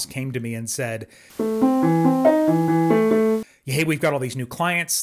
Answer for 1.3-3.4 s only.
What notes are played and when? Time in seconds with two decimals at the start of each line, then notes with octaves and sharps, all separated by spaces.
1.39 A3
1.61 C4
1.82 E3
2.04 C4
2.25 D#4
2.47 E3
2.68 E3
2.90 A3
3.11 A3